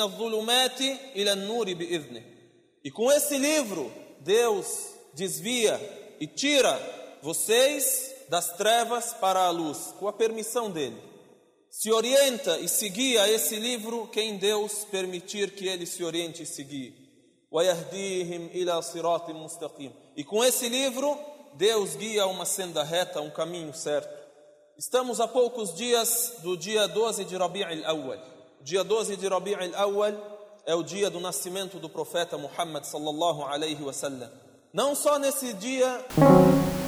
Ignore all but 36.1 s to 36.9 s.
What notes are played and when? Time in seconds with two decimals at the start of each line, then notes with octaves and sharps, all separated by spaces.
36.17 D#3
36.22 C#4
36.26 C4
36.30 F#3